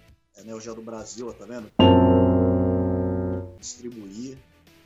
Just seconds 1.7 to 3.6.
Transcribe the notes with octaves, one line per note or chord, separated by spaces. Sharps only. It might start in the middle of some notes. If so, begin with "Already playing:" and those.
A#1 F#2 A#3 C4 A5 F7